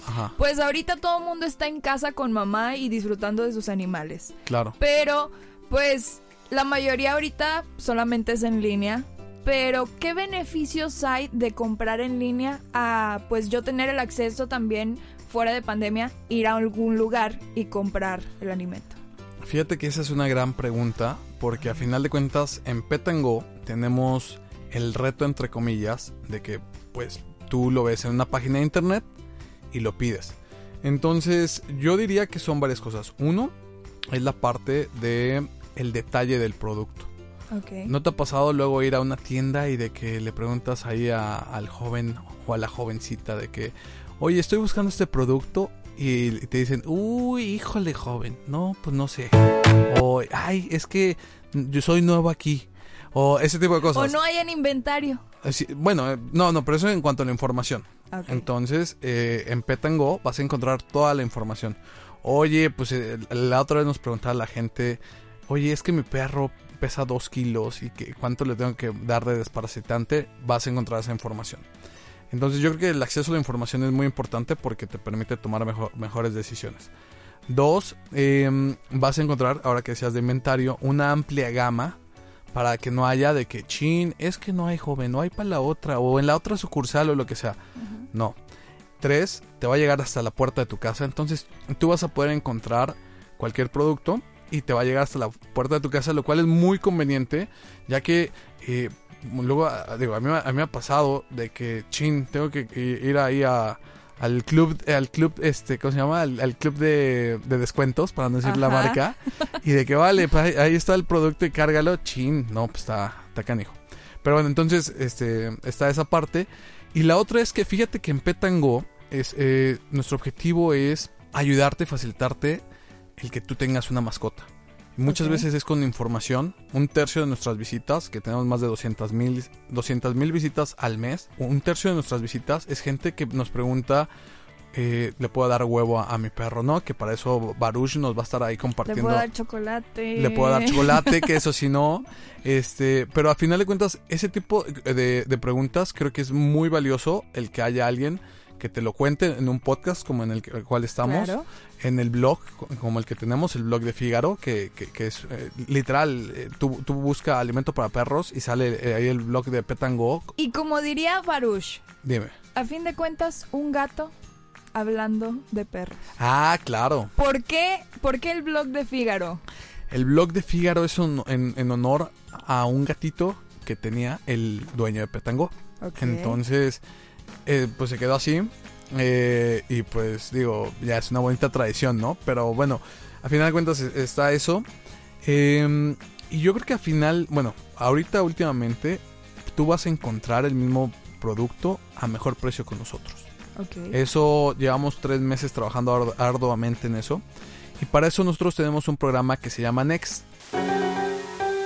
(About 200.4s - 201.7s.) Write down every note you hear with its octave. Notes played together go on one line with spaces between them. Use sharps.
C#3 F#3 F#4
G4
F#4
G4
G4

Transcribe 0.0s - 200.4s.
Ajá, Pues ahorita todo el mundo está en casa con mamá y disfrutando de sus animales. claro. Pero, pues, la mayoría ahorita solamente es en línea. Pero, ¿qué beneficios hay de comprar en línea a, pues, yo tener el acceso también fuera de pandemia, ir a algún lugar y comprar el alimento? Fíjate que esa es una gran pregunta, porque a final de cuentas en Petango tenemos el reto entre comillas de que pues tú lo ves en una página de internet y lo pides. Entonces yo diría que son varias cosas. Uno es la parte de el detalle del producto. Ok. ¿No te ha pasado luego ir a una tienda y de que le preguntas ahí a- al joven o a la jovencita de que, oye, estoy buscando este producto y te dicen, uy, híjole, joven, no, pues no sé. O, ay, es que yo soy nuevo aquí. O ese tipo de cosas. O no hay en inventario. Así- bueno, eh, no, no, pero eso en cuanto a la información. Ok. Entonces, eh, en Petango vas a encontrar toda la información. Oye, pues eh, la otra vez nos preguntaba la gente, oye, es que mi perro pesa dos kilos y que cuánto le tengo que dar de desparasitante, vas a encontrar esa información. Entonces yo creo que el acceso a la información es muy importante porque te permite tomar mejor- mejores decisiones. Dos, eh, vas a encontrar, ahora que decías de inventario, una amplia gama para que no haya de que, chin, es que no hay joven, no hay para la otra, o en la otra sucursal o lo que sea. No. Tres, te va a llegar hasta la puerta de tu casa, entonces tú vas a poder encontrar cualquier producto y te va a llegar hasta la puerta de tu casa, lo cual es muy conveniente, ya que eh, luego, ah, digo, a mí, me- a mí me ha pasado de que, chin, tengo que ir ahí a, al club, al club, este, ¿cómo se llama? Al, al club de, de descuentos, para no decir la marca, y de que vale, pues, ahí, ahí está el producto y cárgalo, chin, no, pues está, está canijo. Pero bueno, entonces, este, está esa parte. Y la otra es que fíjate que en Petango, es, eh, nuestro objetivo es ayudarte, facilitarte el que tú tengas una mascota. Muchas veces es con información. Un tercio de nuestras visitas, que tenemos más de 200 mil 200 mil visitas al mes, un tercio de nuestras visitas es gente que nos pregunta, eh, ¿le puedo dar huevo a, a mi perro? ¿No? Que para eso Baruch nos va a estar ahí Le compartiendo. puedo dar chocolate. Le puedo dar chocolate, que eso sí no. Este, pero a final de cuentas, ese tipo de, de preguntas creo que es muy valioso el que haya alguien que te lo cuente en un podcast como en el, cual estamos, Claro. en el blog co- como el que tenemos, el blog de Fígaro, que, que- que es eh, literal, eh, tú, tú busca alimento para perros y sale eh, ahí el blog de Petango. Y como diría Baruch, Dime. a fin de cuentas, un gato hablando de perros. Ah, claro. ¿Por qué, ¿Por qué el blog de Fígaro? El blog de Fígaro es un- en, en honor a un gatito que tenía el dueño de Petango. Ok. Entonces, eh, pues se quedó así. eh, y pues digo, ya es una bonita tradición, ¿no? Pero bueno, a final de cuentas eh, está eso. Eh, y yo creo que al final, bueno, ahorita últimamente tú vas a encontrar el mismo producto a mejor precio con nosotros. Eso llevamos tres meses trabajando ardu- arduamente en eso. Y para eso nosotros tenemos un programa que se llama Next.